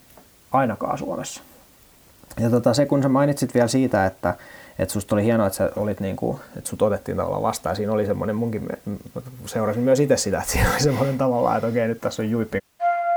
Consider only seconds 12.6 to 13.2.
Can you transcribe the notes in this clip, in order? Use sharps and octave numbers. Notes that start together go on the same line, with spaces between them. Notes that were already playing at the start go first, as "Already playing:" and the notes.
F5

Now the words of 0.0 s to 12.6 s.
ainakaan Suomessa. Ja tota, se, kun sä mainitsit vielä siitä, että, että susta oli hienoa, että sä olit niin kuin, että sut otettiin tavallaan vastaan. Siinä oli semmoinen, munkin seurasin myös itse sitä, että siinä oli semmoinen tavallaan, että okei, nyt tässä on juippi